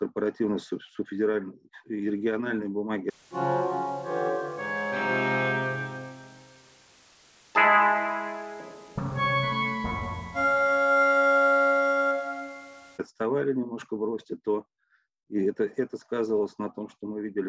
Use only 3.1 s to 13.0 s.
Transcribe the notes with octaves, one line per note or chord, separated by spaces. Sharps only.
C#3 F3 F#3 C#4 F4 F#4
C#4
D3 E3 F4 G4 C#5
G#2 C#5
C3 F3 D#4 G4 E6
G#3 E4 G#4 A5
C3 G3 C#4
C#5 C#6
A3 B5
F2 A2 F3
C#4 F5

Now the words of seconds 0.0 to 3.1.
корпоративные, субфедеральные и региональные бумаги